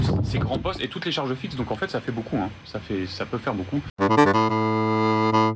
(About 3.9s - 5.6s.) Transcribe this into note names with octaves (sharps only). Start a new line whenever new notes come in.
G2
A2
D3
G2
A2
A2
A2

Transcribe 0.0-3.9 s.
ces grands postes et toutes les charges fixes. Donc en fait, ça fait beaucoup. Hein. Ça fait, ça peut faire beaucoup.